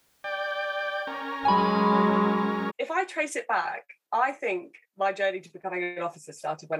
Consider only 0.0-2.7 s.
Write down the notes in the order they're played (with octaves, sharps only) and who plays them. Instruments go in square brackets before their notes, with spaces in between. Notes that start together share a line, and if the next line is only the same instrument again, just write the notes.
[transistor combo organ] D5 G5
C#4 A#4
[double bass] F#3 G#3 [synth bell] G#5 B5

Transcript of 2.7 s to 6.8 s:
If i trace it back i think my journey to becoming an officer started when